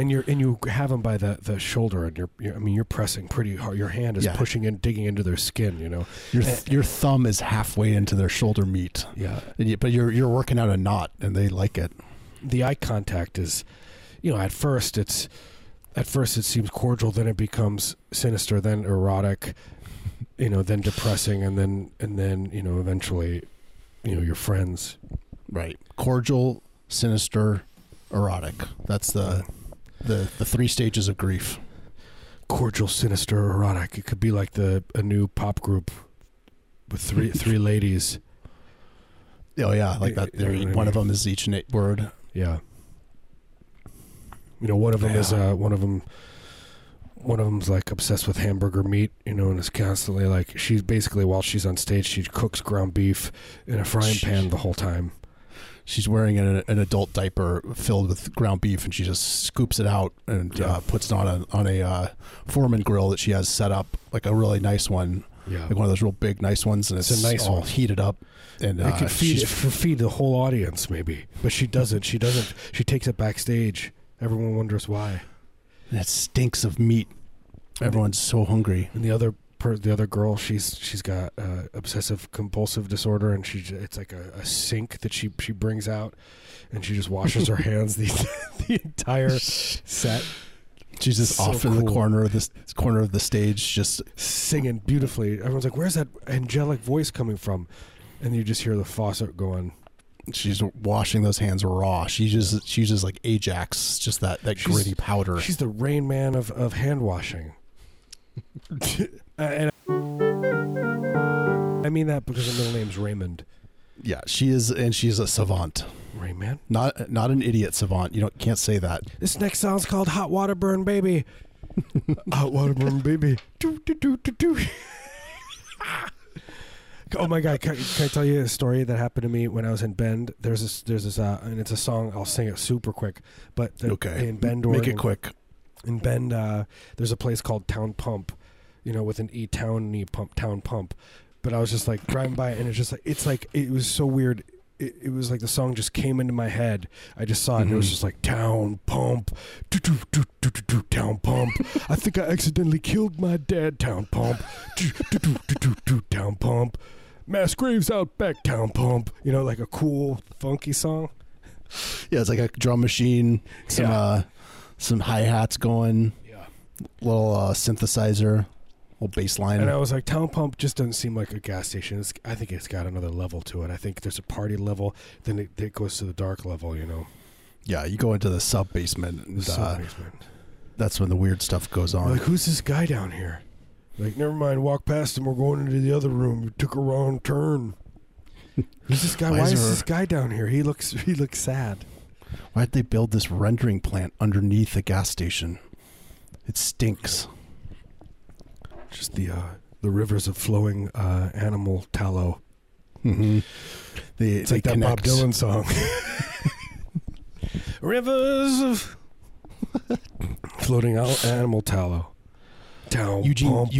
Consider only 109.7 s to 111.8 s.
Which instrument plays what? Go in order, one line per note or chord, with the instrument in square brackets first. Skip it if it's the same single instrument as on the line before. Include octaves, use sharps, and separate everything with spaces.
[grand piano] D3 [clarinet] F#4
[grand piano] G3 [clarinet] A4
[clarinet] C5
[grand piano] D3 [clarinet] A#4
[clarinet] C5
[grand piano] A#3 [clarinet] A#4
[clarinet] C5
[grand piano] D3 [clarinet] A#4
[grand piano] G3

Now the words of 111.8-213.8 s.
I mean that because her middle name's Raymond. Yeah, she is, and she's a savant. Rain Man. Not not an idiot savant. You don't can't say that. This next song's called Hot Water Burn Baby. Hot Water Burn Baby. Do, do, do, do, do. Oh my God! Can, can I tell you a story that happened to me when I was in Bend? There's this, there's this, uh, and it's a song. I'll sing it super quick. But the, Okay, in Bend, Make it quick. in Bend, uh, there's a place called Town Pump, you know, with an E Town E Pump Town Pump. But I was just like driving by, and it's just like it's like it was so weird. It, it was like the song just came into my head. I just saw it, and it was Mhm. just like Town Pump, do, do, do, do, do, do, Town Pump. I think I accidentally killed my dad. Town Pump, do, do, do, do, do, do, Town Pump. Mass graves out back. Town Pump. You know, like a cool funky song. Yeah, it's like a drum machine, some Yeah. uh, some hi hats going, Yeah. little uh, synthesizer, little bass line. And I was like, Town Pump just doesn't seem like a gas station. It's, I think it's got another level to it. I think there's a party level, then it, it goes to the dark level. You know, yeah, you go into the sub basement, the uh, sub-basement. that's when the weird stuff goes on. like, who's this guy down here? Like, never mind. Walk past him. We're going into the other room. You took a wrong turn. Who's this guy? Why Why, is is this guy down here? He looks he looks sad. Why'd they build this rendering plant underneath a gas station? It stinks. Just the uh, the rivers of flowing uh, animal tallow. Mm-hmm. They, It's they like that Bob. Dylan song. Rivers of floating out animal tallow. Town Eugene- pump. You